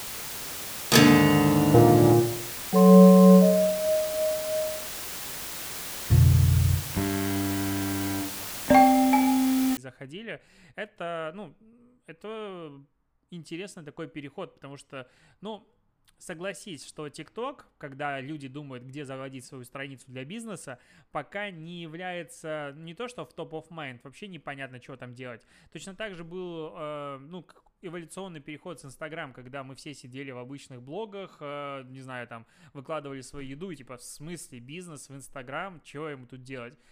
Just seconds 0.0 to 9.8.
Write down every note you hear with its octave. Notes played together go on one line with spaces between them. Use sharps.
D#2 G#2 D3
A#2
F#3 A4 C#5 C6
D#5
A1 F2 B2 D3
G2
C4 D5 G5
G#5